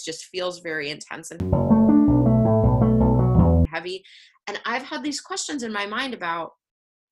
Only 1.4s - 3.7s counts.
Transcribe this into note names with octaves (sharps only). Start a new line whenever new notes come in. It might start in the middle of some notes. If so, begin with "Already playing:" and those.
Already playing: F#2
F#1
A3
D4
B1
A3
A2
B1
A3
B1
F#3
E2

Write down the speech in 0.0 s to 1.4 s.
just feels very intense and